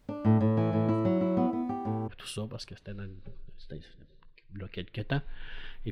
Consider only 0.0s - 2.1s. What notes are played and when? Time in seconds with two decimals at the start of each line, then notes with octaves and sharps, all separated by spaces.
0.09 D4
0.25 A2
0.41 A2
0.57 E3
0.73 A2
0.89 E4
1.05 F#3
1.21 E4
1.37 B3
1.53 B3
1.69 G4
1.85 A2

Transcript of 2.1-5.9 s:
et tout ça, parce que c'était dans le- c'était là quelques temps. Et